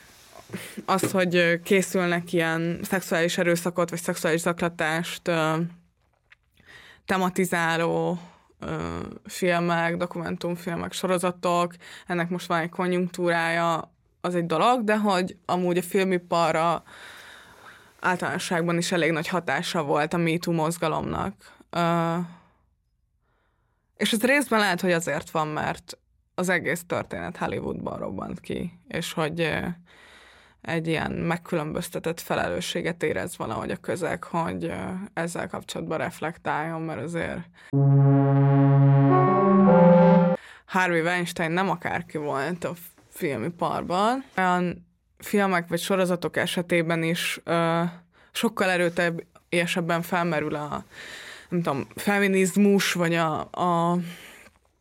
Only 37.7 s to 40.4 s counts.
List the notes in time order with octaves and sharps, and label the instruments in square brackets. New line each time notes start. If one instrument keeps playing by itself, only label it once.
[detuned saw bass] C#3
[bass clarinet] F#4
[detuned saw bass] G3
[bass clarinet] F3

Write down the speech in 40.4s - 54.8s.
Harvey Weinstein nem akárki volt a filmiparban. Olyan filmek vagy sorozatok esetében is ö, sokkal erőteljesebben felmerül a nem tudom, feminizmus, vagy a, a